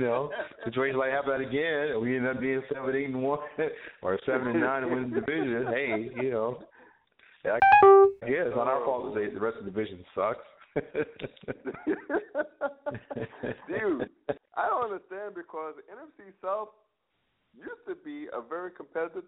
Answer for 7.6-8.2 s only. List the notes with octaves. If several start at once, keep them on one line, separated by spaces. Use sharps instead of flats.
G5
G#5
G4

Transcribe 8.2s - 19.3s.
guess it's not our fault that the rest of the division sucks. Dude, I don't understand because the NFC South used to be a very competitive